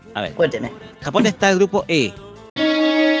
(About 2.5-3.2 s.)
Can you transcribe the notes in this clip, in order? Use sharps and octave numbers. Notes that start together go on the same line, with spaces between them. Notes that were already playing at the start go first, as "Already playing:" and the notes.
C#4 D#4
D#4
D#4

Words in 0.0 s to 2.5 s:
A ver, Cuénteme. Japón está en el grupo E.